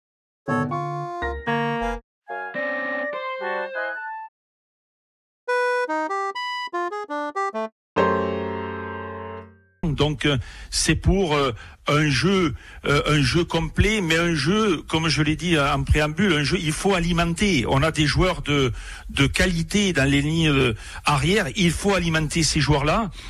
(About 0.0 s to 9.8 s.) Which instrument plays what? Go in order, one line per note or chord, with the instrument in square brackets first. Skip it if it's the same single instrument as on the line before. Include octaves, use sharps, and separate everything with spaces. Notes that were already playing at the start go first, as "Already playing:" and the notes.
[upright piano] G#1 B2 [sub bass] D3 [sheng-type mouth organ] A4 C#5
[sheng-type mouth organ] F4 [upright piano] C#6
[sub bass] C#2 [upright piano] A#4 A#6
[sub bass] D3 [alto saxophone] A#3 [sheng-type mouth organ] C#6 [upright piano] G#6
[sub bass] F1 [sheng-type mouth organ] B4 F5 G#5
[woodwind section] F#2 F5 G#5
[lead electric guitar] C4 C#4 [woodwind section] D5 [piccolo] A#6
[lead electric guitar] C5 [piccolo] C6
[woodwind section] G3 F#4 [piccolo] A5
[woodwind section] E4 D#5 G#5 [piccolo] F#6
[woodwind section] A5
[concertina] B4
D#4
G4
B5
F4
G#4
D4
G4
A3
[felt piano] F#2 A3 G4 C5 C#5 A#5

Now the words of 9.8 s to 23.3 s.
Donc c'est pour un jeu, un jeu complet, mais un jeu, comme je l'ai dit en préambule, un jeu, il faut alimenter. On a des joueurs de, de qualité dans les lignes arrière, il faut alimenter ces joueurs-là.